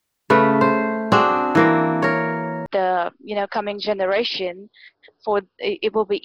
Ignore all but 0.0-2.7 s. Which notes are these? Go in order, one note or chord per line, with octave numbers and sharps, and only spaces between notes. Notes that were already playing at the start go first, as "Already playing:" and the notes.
C#3 A3 B4
C5
C4 D4 F#4 G#4
E3 A#3 C4
A#4 C#5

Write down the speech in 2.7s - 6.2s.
the you know coming generation, for it will be